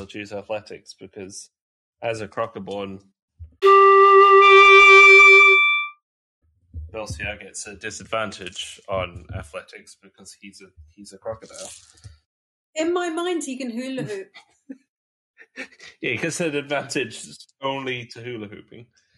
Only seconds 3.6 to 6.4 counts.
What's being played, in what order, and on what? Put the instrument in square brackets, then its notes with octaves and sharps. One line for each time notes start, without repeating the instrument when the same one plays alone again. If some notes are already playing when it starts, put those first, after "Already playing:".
[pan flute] G4
[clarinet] D6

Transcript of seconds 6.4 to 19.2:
Belciar gets a disadvantage on athletics because he's a he's a crocodile. In my mind, he can hula hoop. yeah, he gets an advantage only to hula hooping.